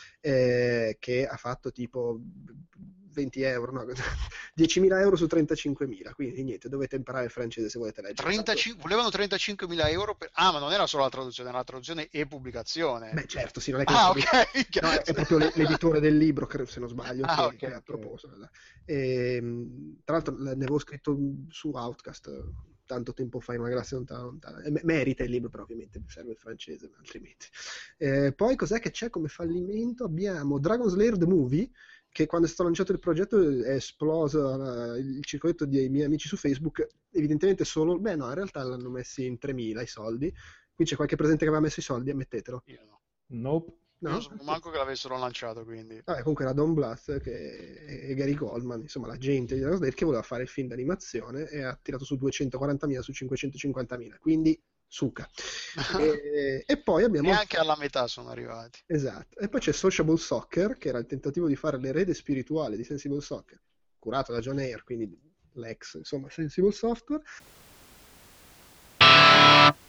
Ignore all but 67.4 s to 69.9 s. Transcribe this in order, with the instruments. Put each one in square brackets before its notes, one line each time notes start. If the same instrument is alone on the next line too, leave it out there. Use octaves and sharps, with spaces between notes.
[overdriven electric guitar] D3 E4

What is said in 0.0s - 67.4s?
eh, che ha fatto tipo 20 euro, no, 10.000 euro su 35.000. Quindi niente, dovete imparare il francese se volete leggere. 35 volevano 35.000 euro per... Ah, ma non era solo la traduzione, era la traduzione e pubblicazione. Beh, certo, sì, non è che ah, ok. No, è proprio l'e- l'editore del libro, se non sbaglio, Ah, che, ok, che ha ok. proposto. Ehm, tra l'altro ne avevo scritto su Outcast eh, tanto tempo fa in una galassia lontana, lontana. E me- merita il libro, però ovviamente serve il francese, altrimenti. Eh, poi cos'è che c'è come fallimento? Abbiamo Dragon Slayer The Movie, che quando è stato lanciato il progetto è esploso eh, il circoletto dei miei amici su Facebook, evidentemente solo, beh no, in realtà l'hanno messi in 3.000 i soldi, qui c'è qualche presente che aveva messo i soldi, ammettetelo. Io no. Nope. No? Non so manco che l'avessero lanciato, quindi. Vabbè, comunque era Don Bluth che- e Gary Goldman, insomma la gente di Lair che voleva fare il film d'animazione e ha tirato su 240.000 su 550.000, quindi suca. e, e poi abbiamo... Neanche alla metà sono arrivati. Esatto. E poi c'è Sociable Soccer, che era il tentativo di fare l'erede spirituale di Sensible Soccer, curato da John Ayer, quindi l'ex, insomma, Sensible Software.